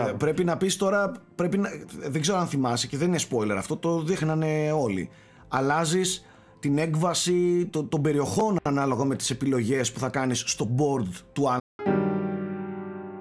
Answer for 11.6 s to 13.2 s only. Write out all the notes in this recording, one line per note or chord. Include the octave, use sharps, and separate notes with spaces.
G#4
G2 D#3 F#3 G3 G4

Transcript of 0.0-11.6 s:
Πρέπει να πεις τώρα, πρέπει να, δεν ξέρω αν θυμάσαι και δεν είναι spoiler αυτό, το δείχνανε όλοι. Αλλάζεις την έκβαση των, περιοχών ανάλογα με τις επιλογές που θα κάνεις στο board του Alan